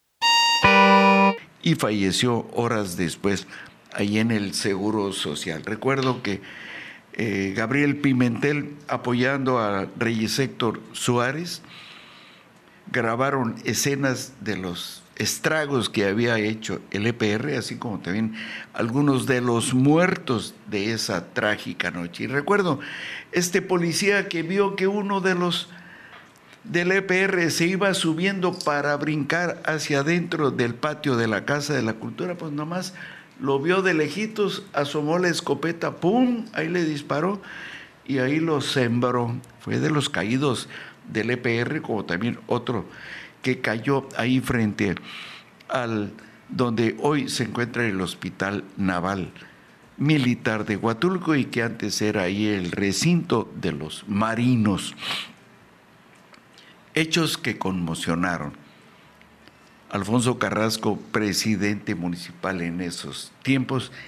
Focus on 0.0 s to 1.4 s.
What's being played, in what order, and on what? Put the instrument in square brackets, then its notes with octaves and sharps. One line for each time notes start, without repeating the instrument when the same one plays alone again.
[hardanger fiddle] A#5
[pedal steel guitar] G3 B4 [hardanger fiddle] A#4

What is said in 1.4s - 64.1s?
y falleció horas después ahí en el Seguro Social. Recuerdo que eh, Gabriel Pimentel, apoyando a Reyes Héctor Suárez, grabaron escenas de los estragos que había hecho el EPR, así como también algunos de los muertos de esa trágica noche. Y recuerdo este policía que vio que uno de los del EPR se iba subiendo para brincar hacia adentro del patio de la Casa de la Cultura, pues nomás lo vio de lejitos, asomó la escopeta, ¡pum! Ahí le disparó y ahí lo sembró. Fue de los caídos del EPR, como también otro que cayó ahí frente al donde hoy se encuentra el Hospital Naval Militar de Huatulco y que antes era ahí el recinto de los marinos. Hechos que conmocionaron. Alfonso Carrasco, presidente municipal en esos tiempos,